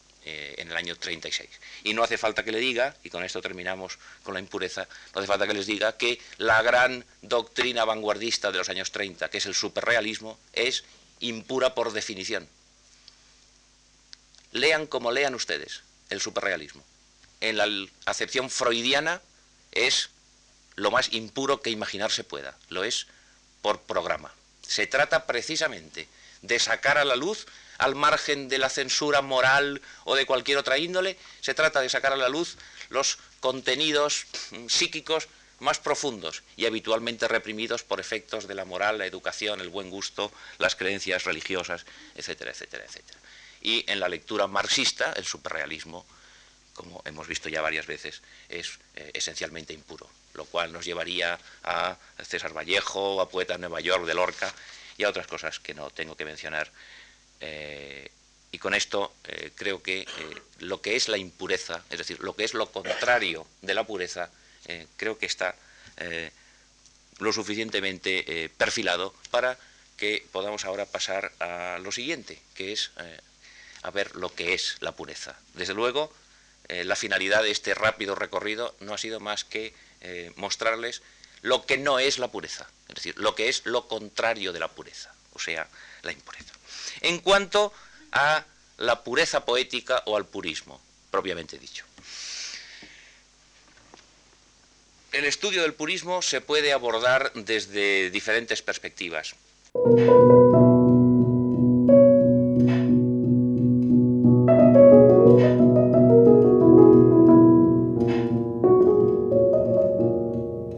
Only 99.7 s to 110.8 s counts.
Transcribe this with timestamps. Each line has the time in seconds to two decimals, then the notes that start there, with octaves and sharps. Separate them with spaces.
99.75 B4
99.85 B2 A#4
100.08 B4
100.19 B2
100.30 B4
100.53 B2 E5
100.86 B2
101.20 B2
101.54 B2
101.88 B2 C#5
102.21 B2
102.56 B2
102.89 B2
103.24 B2
103.56 B2
103.90 B2
104.24 B2
104.48 E5
104.59 B2 D#5
104.75 C#5
104.92 B2 G#4
105.09 F#4
105.18 A#4
105.25 B2 B4
105.43 D#5
105.59 B2 E5
105.76 D#5
105.93 B2 E5
106.10 A#4
106.27 B2 G#4
106.44 F#4
106.61 B2 E4
106.73 F#4
106.78 G#4
106.94 B2
107.11 E4
107.29 B2 E4
107.63 B2
107.96 A#2
108.30 A#2
108.64 A#2 F#4
108.81 F#4
108.87 G#4
108.98 A#2
109.31 A#2 C#5
109.53 D#5
109.65 A#2 C#5
109.77 D#5
109.99 A#2
110.32 A#2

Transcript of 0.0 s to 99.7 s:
eh, en el año 36. Y no hace falta que le diga, y con esto terminamos con la impureza, no hace falta que les diga que la gran doctrina vanguardista de los años 30, que es el superrealismo, es impura por definición lean como lean ustedes el superrealismo. En la acepción freudiana es lo más impuro que imaginarse pueda, lo es por programa. Se trata precisamente de sacar a la luz, al margen de la censura moral o de cualquier otra índole, se trata de sacar a la luz los contenidos psíquicos más profundos y habitualmente reprimidos por efectos de la moral, la educación, el buen gusto, las creencias religiosas, etcétera, etcétera, etcétera. Y en la lectura marxista el superrealismo, como hemos visto ya varias veces, es eh, esencialmente impuro, lo cual nos llevaría a César Vallejo, a Poeta de Nueva York de Lorca y a otras cosas que no tengo que mencionar. Eh, y con esto eh, creo que lo que es la impureza, es decir, lo que es lo contrario de la pureza, creo que está lo suficientemente perfilado para que podamos ahora pasar a lo siguiente, que es a ver lo que es la pureza. Desde luego, eh, la finalidad de este rápido recorrido no ha sido más que eh, mostrarles lo que no es la pureza, es decir, lo que es lo contrario de la pureza, o sea, la impureza. En cuanto a la pureza poética o al purismo, propiamente dicho. El estudio del purismo se puede abordar desde diferentes perspectivas.